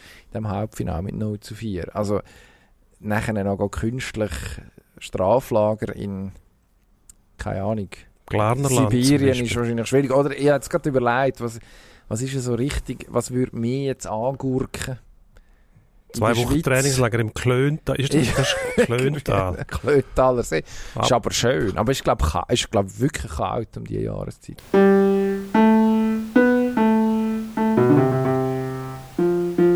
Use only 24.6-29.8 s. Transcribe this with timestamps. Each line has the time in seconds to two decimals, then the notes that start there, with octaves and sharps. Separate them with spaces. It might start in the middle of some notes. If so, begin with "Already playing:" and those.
24.74 G3
25.54 A3
26.36 B3
26.77 A3
27.57 A3
27.77 B2
27.89 D3
27.97 C3
28.11 C3
28.25 C3
29.18 F3
29.58 F3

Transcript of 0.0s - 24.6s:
in dem Halbfinale mit 0 zu 4. Also nachher noch künstlich Straflager in keine Ahnung. Glarnerland Sibirien ist wahrscheinlich schwierig. Oder ich habe jetzt gerade überlegt, was, was ist denn so richtig, was würde mir jetzt angurken? Zwei Wochen Schweiz? Trainingslager im Klöntal. Ist das, das ist Klöntal? Klötaler See. Ab- Ist aber schön. Aber ist, glaube ich, ist, glaub, wirklich kalt um diese Jahreszeit.